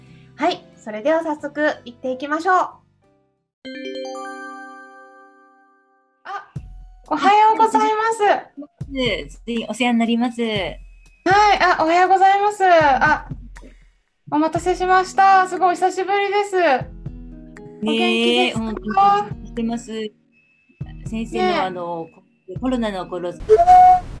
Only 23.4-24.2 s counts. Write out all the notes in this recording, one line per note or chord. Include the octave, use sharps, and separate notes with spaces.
A4
F5
F#5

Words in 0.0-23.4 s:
はい、それでは早速行っていきましょう。おはようございます。お世話になります。はい、あ、おはようございます。あ、お待たせしました。すごい久しぶりです。お元気ですか？してます。先生の、ね、あのコロナの講